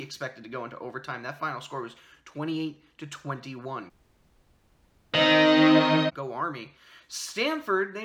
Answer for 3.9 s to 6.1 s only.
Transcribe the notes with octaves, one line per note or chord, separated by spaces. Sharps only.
D#3 C4 D#4 D#5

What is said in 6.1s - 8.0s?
Go Army. Stanford, they